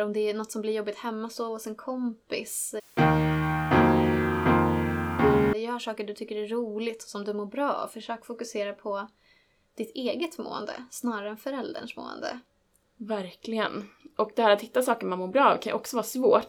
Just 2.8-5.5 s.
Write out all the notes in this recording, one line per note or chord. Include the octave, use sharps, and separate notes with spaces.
D#2 D#3 A#3
F2 D#3 F#3 A#3
F2 D#3 A#3 F4
D#2 C#3 G#3